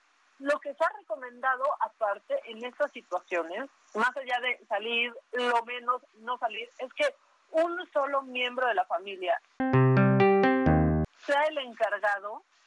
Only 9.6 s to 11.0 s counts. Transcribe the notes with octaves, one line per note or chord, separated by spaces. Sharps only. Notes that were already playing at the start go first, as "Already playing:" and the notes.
Already playing: C4
C3
G3
G4
C4
D#2